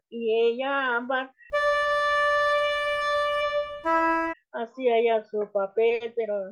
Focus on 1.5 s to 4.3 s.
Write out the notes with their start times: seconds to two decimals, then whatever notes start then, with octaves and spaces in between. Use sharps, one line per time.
1.53 D5
3.85 E4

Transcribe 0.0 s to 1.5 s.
Y ella, Ámbar,